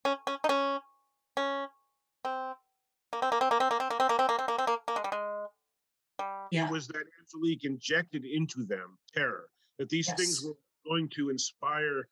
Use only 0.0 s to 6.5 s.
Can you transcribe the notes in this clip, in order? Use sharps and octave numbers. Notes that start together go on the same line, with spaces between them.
C#4
C#4
D#4
C#4
C#4
C4
A#3
C4
A#3
C4
A#3
C4
A#3
C4
A#3
C4
A#3
C4
A#3
C4
A#3
C4
A#3
A#3
G#3
G3
G#3
G3